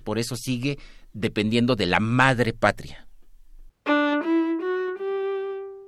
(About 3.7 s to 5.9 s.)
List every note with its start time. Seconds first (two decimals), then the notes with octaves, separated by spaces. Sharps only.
3.87 D4
4.24 E4
4.62 F#4
4.99 G4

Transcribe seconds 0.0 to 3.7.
por eso sigue dependiendo de la madre patria.